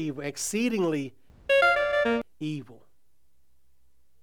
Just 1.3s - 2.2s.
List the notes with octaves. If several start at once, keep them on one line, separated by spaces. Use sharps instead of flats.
C#5
F5
D5
D5
A#3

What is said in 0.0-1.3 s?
evil, exceedingly